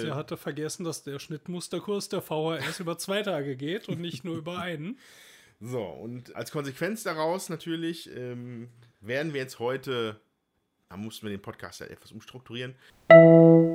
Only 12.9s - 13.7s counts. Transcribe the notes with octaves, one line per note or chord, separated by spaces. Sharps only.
E3 E5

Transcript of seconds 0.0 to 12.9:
sie hatte vergessen, dass der Schnittmusterkurs der VHS über zwei Tage geht und nicht nur über einen. So, und als Konsequenz daraus natürlich ähm, werden wir jetzt heute, da mussten wir den Podcast ja etwas umstrukturieren.